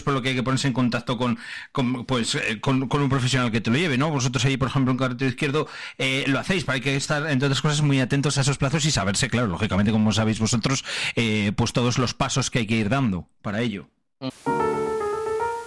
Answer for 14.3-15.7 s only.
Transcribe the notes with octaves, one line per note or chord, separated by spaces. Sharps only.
D3 F#3 A3 A#4
A4
A4
A4
G#4
A4
A4
A#4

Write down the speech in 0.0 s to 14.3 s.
por lo que hay que ponerse en contacto con, pues, eh, con, un profesional que te lo lleve, ¿no? Vosotros ahí, por ejemplo, en carrete izquierdo, eh, lo hacéis, pero hay que estar, entre otras cosas, muy atentos a esos plazos y saberse, claro, lógicamente, como sabéis vosotros, pues todos los pasos que hay que ir dando para ello.